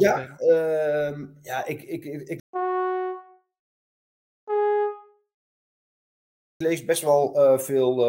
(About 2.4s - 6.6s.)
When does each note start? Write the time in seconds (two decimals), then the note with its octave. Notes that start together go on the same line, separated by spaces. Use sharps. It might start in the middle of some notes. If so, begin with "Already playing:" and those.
2.55 F#4
4.48 G#4